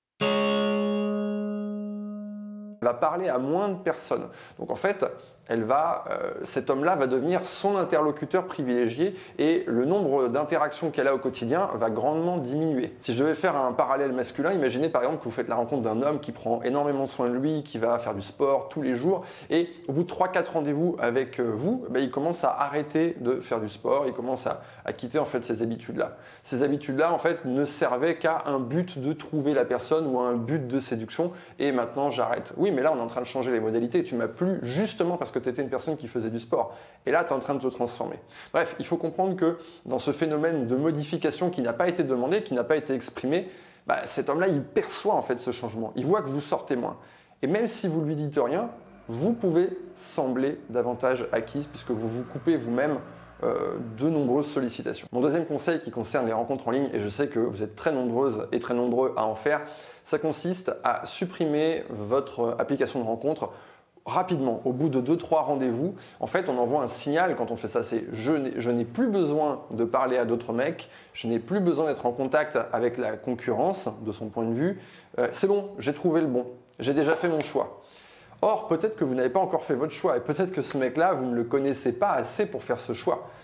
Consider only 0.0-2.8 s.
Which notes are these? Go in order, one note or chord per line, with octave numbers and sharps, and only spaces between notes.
G#3 C#5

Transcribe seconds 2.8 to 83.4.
va parler à moins de personnes. Donc en fait, elle va, euh, cet homme-là va devenir son interlocuteur privilégié et le nombre d'interactions qu'elle a au quotidien va grandement diminuer. Si je devais faire un parallèle masculin, imaginez par exemple que vous faites la rencontre d'un homme qui prend énormément soin de lui, qui va faire du sport tous les jours et au bout de 3-4 rendez-vous avec euh, vous, bah, il commence à arrêter de faire du sport, il commence à, à quitter en fait ces habitudes-là. Ces habitudes-là en fait ne servaient qu'à un but de trouver la personne ou à un but de séduction et maintenant j'arrête. Oui mais là on est en train de changer les modalités, tu m'as plu justement parce que tu étais une personne qui faisait du sport. Et là, tu es en train de te transformer. Bref, il faut comprendre que dans ce phénomène de modification qui n'a pas été demandé, qui n'a pas été exprimé, bah, cet homme-là, il perçoit en fait ce changement. Il voit que vous sortez moins. Et même si vous lui dites rien, vous pouvez sembler davantage acquise puisque vous vous coupez vous-même euh, de nombreuses sollicitations. Mon deuxième conseil qui concerne les rencontres en ligne, et je sais que vous êtes très nombreuses et très nombreux à en faire, ça consiste à supprimer votre application de rencontre rapidement, au bout de 2-3 rendez-vous, en fait, on envoie un signal quand on fait ça, c'est je n'ai plus besoin de parler à d'autres mecs, je n'ai plus besoin d'être en contact avec la concurrence de son point de vue, euh, c'est bon, j'ai trouvé le bon, j'ai déjà fait mon choix. Or, peut-être que vous n'avez pas encore fait votre choix et peut-être que ce mec-là, vous ne le connaissez pas assez pour faire ce choix.